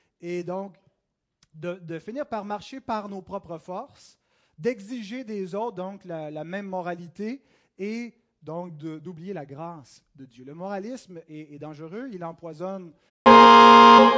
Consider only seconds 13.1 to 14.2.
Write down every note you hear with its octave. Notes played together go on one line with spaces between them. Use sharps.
A#3 G#4 C5